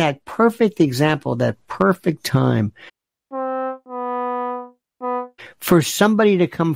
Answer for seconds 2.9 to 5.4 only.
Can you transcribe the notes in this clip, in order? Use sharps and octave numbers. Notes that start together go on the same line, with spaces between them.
C4
B3
B3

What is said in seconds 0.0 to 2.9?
that perfect example, that perfect time